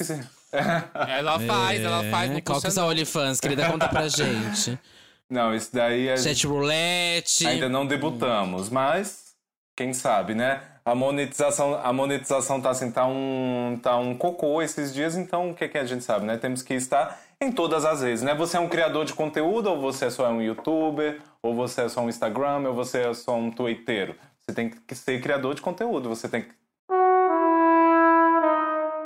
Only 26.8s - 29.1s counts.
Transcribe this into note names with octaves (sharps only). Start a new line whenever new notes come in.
F#4
E4
D#4